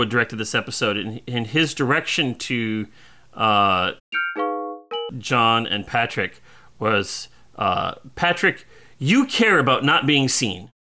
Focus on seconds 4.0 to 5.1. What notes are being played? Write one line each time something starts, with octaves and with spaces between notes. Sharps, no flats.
F6 G6 C#7 D7 F7
D#4 G#4 B4 F5 C#6
A#4 G#5 F#7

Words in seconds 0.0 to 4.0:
wood directed this episode and, and his direction to uh